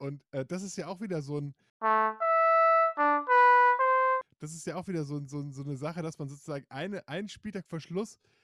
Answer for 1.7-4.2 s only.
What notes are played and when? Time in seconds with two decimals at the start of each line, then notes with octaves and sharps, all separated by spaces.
1.83 A3
2.21 E5
2.98 D4
3.29 B4
3.80 C5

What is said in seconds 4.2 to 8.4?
das ist ja auch wieder so, so, so eine Sache, dass man sozusagen eine, einen Spieltag vor Schluss